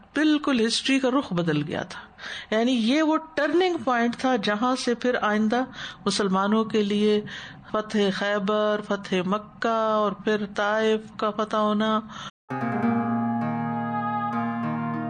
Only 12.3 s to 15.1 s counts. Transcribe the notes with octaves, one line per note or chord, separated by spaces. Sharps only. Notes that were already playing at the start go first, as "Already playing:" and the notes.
C3 G#4
A#2
G#2
A#2
G#4
D#3
A#2 F4
D#3
F4
D#4